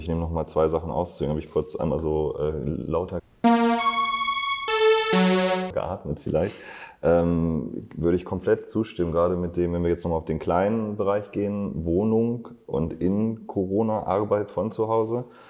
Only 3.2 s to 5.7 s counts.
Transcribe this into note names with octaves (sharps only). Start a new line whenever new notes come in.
A#3
C#6
A4
F#3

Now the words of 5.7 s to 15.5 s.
geatmet vielleicht. Ähm, würde ich komplett zustimmen, gerade mit dem, wenn wir jetzt nochmal auf den kleinen Bereich gehen, Wohnung und in Corona Arbeit von zu Hause